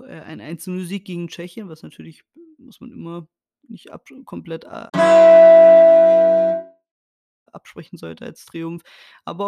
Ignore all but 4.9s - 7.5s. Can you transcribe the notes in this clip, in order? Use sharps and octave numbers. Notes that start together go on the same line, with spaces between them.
F#2 E4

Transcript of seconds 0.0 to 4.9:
äh, ein 1:0-Sieg gegen Tschechien, was natürlich muss man immer nicht absch komplett a